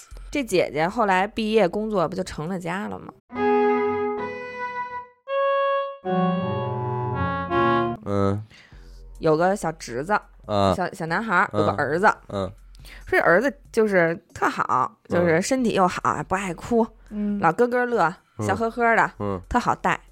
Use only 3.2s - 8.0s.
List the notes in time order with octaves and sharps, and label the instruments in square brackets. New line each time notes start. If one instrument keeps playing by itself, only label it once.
[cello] B3 G#4
B4
[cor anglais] C#5
[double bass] F3 G3 [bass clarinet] F#4 [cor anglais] C#5
[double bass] G#2 [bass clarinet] B2
[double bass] F2 [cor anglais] C#4
[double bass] D#2 B2 [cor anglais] C#4 [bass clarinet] F4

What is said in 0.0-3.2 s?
这姐姐后来毕业工作不就成了家了吗？